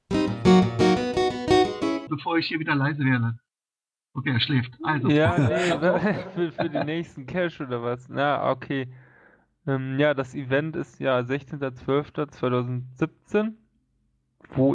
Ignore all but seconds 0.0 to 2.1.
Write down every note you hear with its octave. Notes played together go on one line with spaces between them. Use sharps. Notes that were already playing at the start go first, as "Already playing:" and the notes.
G3 C4 D#4
A#2
F#3 A#3 D#4 F#4
A#2
F#3 A#3 D#4 F#4
B3
D#4 F#4
B3
D#4 F#4
G#3
C#4 E4 G#4 C#5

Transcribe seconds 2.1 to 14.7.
bevor ich hier wieder leise werde. Okay, er schläft. Also. Ja, nee, für, für den nächsten Cash oder was? Na, okay. Ähm, ja, das Event ist ja 16.12.2017, wo